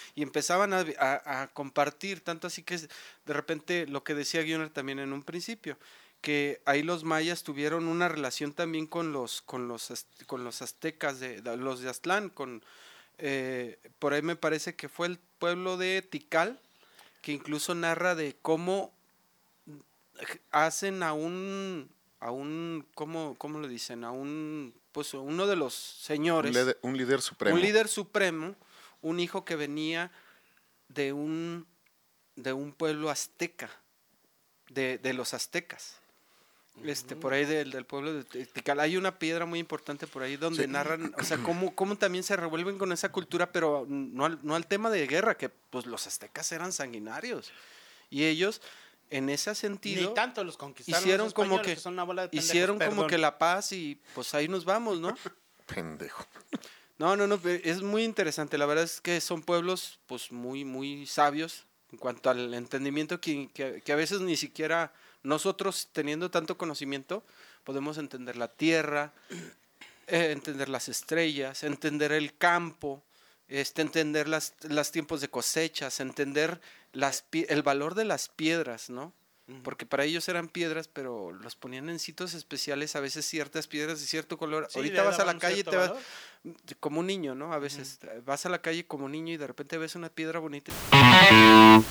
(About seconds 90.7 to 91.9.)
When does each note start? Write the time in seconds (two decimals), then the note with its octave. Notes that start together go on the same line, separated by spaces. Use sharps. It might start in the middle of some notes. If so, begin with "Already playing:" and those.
90.94 C#3
91.03 B2
91.12 F#3
91.21 G3
91.30 A2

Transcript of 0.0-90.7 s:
y empezaban a, a, compartir, tanto así que de repente lo que decía Guioner también en un principio, que ahí los mayas tuvieron una relación también con los, con los, con los aztecas, de, los de Aztlán, con, eh, por ahí me parece que fue el pueblo de Tikal, que incluso narra de cómo hacen a un, a un, ¿cómo, cómo lo dicen? A un, pues uno de los señores. Un líder, un líder supremo. Un líder supremo, un hijo que venía de un, de un pueblo azteca, de, de los aztecas. Este, por ahí del, del pueblo de Tikal. Hay una piedra muy importante por ahí donde sí. narran, o sea, cómo, cómo, también se revuelven con esa cultura, pero no al, no al tema de guerra, que pues los aztecas eran sanguinarios. Y ellos en ese sentido Ni tanto los conquistaron hicieron los como que son una bola de pendejos, hicieron como que la paz y pues ahí nos vamos, ¿no? Pendejo. No, no, no, es muy interesante. La verdad es que son pueblos pues muy, muy sabios en cuanto al entendimiento que, que, que a veces ni siquiera nosotros teniendo tanto conocimiento podemos entender la tierra, eh, entender las estrellas, entender el campo, este, entender las, las tiempos de cosechas, entender las, el valor de las piedras, ¿no? Porque para ellos eran piedras, pero los ponían en sitios especiales, a veces ciertas piedras de cierto color. Sí, Ahorita vas a la calle y te vas valor. como un niño, ¿no? A veces vas a la calle como niño y de repente ves una piedra bonita